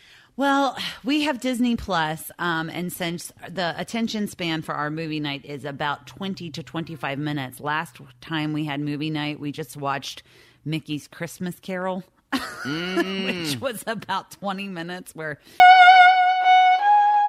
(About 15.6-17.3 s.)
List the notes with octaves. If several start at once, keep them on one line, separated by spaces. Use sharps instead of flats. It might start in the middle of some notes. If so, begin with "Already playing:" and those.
Already playing: F#5
F#5
G#5